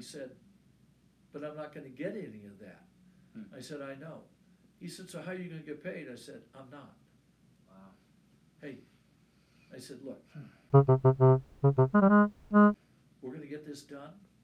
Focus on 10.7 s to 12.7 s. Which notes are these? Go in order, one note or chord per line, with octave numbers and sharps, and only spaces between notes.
C#3
C3
C3
C3
C#3
C3
G#3
G3
G#3
G#3